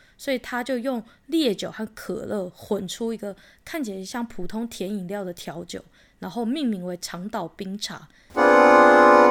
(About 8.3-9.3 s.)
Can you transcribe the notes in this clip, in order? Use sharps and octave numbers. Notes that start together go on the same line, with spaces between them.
B3 C4 D4 F4 G#4 F#5